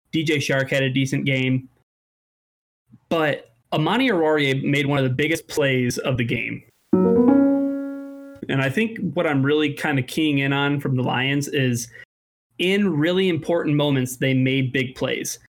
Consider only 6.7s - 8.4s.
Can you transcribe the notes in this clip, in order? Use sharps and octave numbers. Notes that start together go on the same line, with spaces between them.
F#3
A#3
B3
C#4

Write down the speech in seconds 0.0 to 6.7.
DJ Chark had a decent game. But Amani Oruwariye made one of the biggest plays of the game.